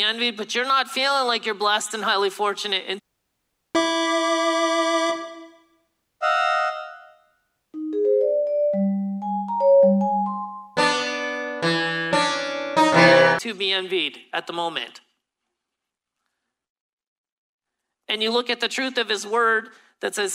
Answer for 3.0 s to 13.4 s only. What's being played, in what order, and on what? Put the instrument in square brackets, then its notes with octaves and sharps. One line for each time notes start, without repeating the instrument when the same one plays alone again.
[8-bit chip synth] E4 E5 D6
[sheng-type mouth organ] D#5 F5 F#5 E6
[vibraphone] D#4
G#4
C5
D5
D5
G3
G#5
A#5
C#5
G3
G#5
C6
[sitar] B3 D4
E3
C#4 D4
D#4
C3 E3 B3